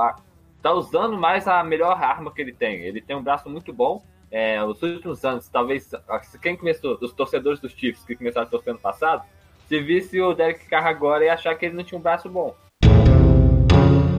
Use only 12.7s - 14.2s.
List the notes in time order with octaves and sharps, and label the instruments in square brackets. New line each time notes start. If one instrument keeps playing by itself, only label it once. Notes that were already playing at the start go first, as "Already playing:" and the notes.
[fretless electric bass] B1 E2 A2
A#1 E2 C3
F2 C#3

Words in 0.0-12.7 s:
A, tá usando mais a melhor arma que ele tem. Ele tem um braço muito bom. É, os últimos anos, talvez. Quem começou, dos torcedores dos Chiefs que começaram a torcer ano passado, se visse o Derek Carr agora e achar que ele não tinha um braço bom.